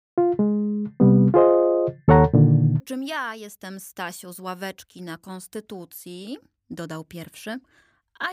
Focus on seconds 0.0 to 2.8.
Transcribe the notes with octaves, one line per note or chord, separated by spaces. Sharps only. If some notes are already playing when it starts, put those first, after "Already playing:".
F4
G#3
C3 G3 B3
F4 G#4 C5 D#5
D#2 A4 C#5 F#5 A#5
A#2 D3 D#3